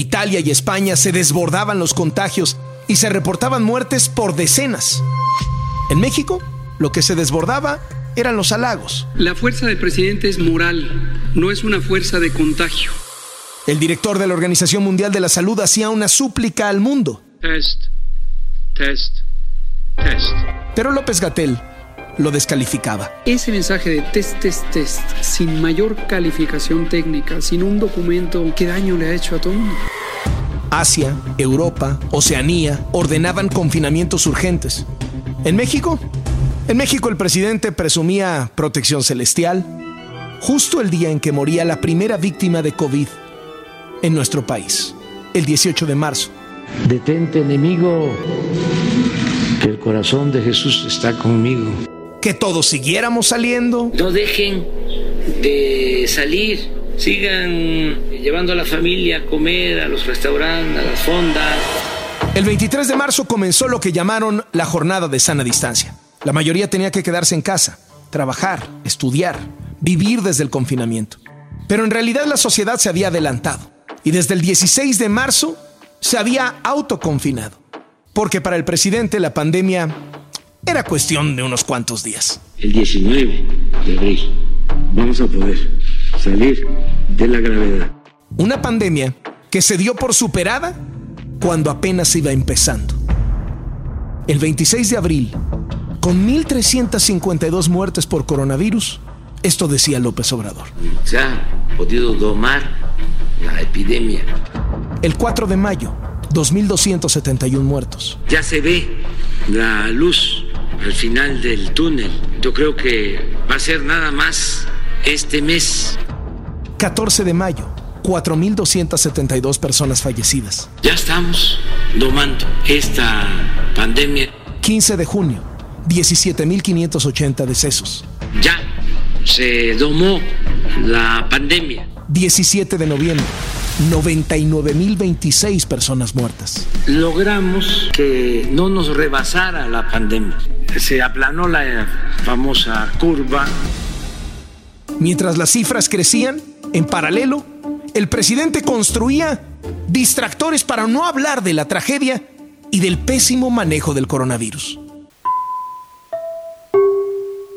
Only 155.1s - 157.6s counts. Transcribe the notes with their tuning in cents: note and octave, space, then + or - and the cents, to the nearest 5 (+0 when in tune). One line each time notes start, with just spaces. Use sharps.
B5 +30
E5 +5
G4 +10